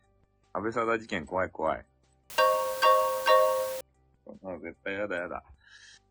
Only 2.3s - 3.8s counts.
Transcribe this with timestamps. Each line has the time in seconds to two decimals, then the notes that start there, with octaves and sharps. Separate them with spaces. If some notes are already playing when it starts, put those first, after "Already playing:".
2.38 C5 D#5 A#5 C#6 G6
2.82 C5 D#5 A#5 C#6 G6
3.26 C5 D#5 A#5 C#6 G6